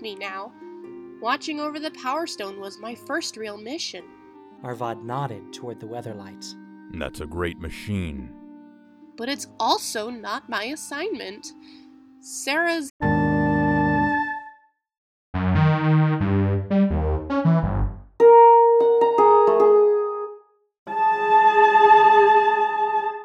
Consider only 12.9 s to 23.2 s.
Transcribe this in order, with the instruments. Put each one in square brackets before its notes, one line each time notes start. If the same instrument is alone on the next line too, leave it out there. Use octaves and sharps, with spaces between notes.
[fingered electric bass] D#2 G#2 B2 [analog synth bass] D#3 [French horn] D4 [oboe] A5
[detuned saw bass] F#2
D#3
G2
G3
D#2
C#4
E3
G1
[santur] A#4
F#5
A#5
G#4
A3
G#4
[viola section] G#4 A5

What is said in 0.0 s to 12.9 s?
me now. Watching over the Power Stone was my first real mission. Arvad nodded toward the Weatherlight. That's a great machine. but it's also not my assignment. Serra's